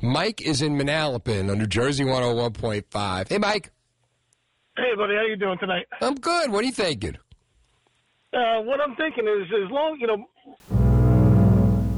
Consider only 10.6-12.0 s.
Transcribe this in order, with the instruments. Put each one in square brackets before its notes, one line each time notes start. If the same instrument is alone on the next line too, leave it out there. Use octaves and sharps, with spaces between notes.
[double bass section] B1 G#2